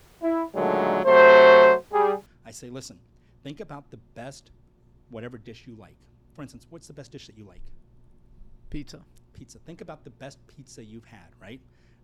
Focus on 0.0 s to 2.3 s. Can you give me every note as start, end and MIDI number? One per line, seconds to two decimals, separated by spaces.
0.23 0.44 64
0.55 1.00 46
0.55 1.00 50
0.55 1.00 51
0.55 1.00 54
0.55 1.00 56
0.55 1.00 57
1.05 1.73 48
1.05 1.73 54
1.05 1.73 57
1.05 1.73 72
1.93 2.13 55
1.93 2.13 68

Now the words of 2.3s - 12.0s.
I say, listen, think about the best whatever dish you like. For instance, what's the best dish that you like? Pizza. Pizza. Think about the best pizza you've had, right?